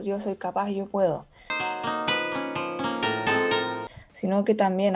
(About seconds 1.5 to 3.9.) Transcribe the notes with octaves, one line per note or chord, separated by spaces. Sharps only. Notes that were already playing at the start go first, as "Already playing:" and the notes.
Already playing: A#3 D#4 C5
F#3
A#3 D#4
F3 B4
A#3 C#4
F3
A#3 C#4
A2 A#4
F3 G#3 C4 A4
A2 A#4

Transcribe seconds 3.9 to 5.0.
sino que también,